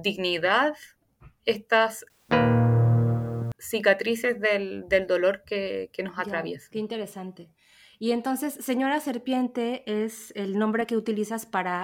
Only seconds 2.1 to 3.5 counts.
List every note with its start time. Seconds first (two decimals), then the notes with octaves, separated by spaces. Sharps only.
2.31 D#2 A#2 A#3 B4